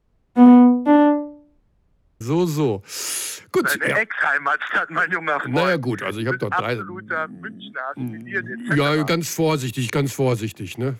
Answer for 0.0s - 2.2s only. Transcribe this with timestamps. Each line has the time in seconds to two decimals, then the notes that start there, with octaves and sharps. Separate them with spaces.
0.36 B3
0.86 D4